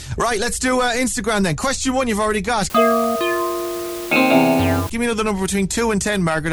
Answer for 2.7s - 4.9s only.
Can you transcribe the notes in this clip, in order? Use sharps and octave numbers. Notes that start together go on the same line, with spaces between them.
A#3 A#4 E5 D#6
F4
D#2 C4 C#7 D#7 E7
E2 C3
F#2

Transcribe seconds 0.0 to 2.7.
Right, let's do uh, Instagram then. Question one you've already got.